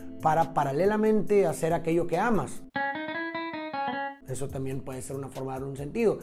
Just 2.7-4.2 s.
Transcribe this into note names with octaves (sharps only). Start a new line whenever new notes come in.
C#4
D#4
D#4
E4
E4
D#4
C#4
B3
C#4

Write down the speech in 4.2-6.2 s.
Eso también puede ser una forma de dar un sentido.